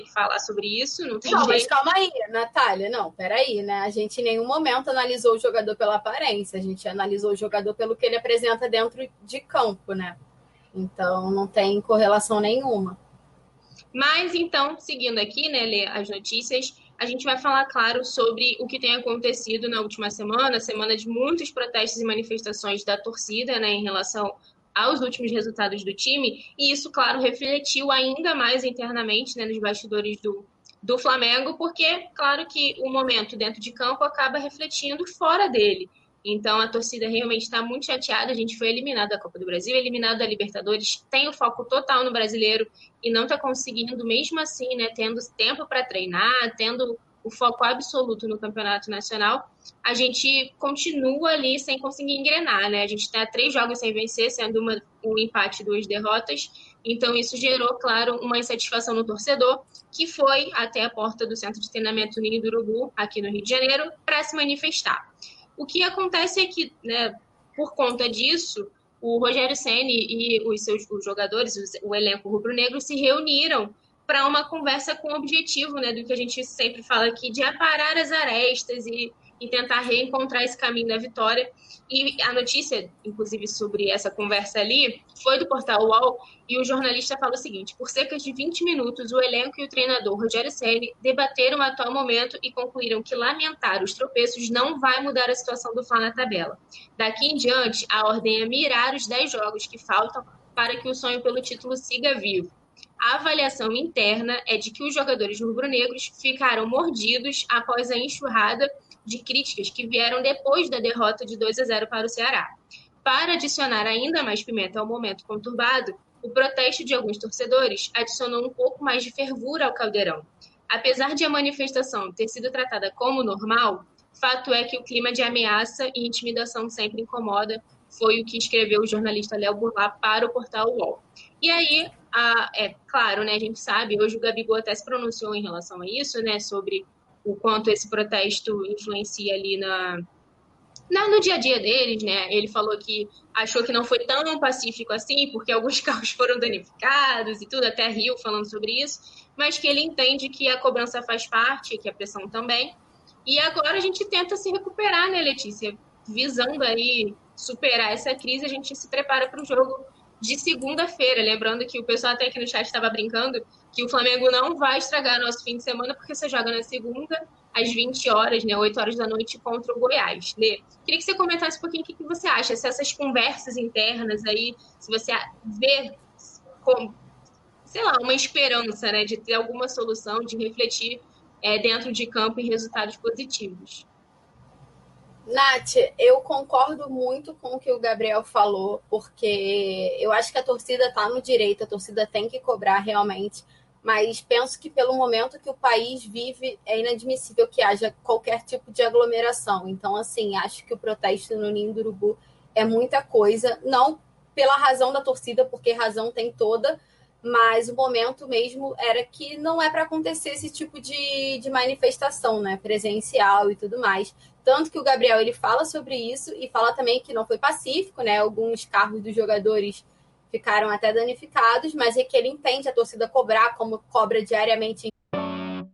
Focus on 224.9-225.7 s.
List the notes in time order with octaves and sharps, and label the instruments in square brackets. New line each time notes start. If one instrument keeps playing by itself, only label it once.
[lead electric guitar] F#3 C#4 [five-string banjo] A3 D5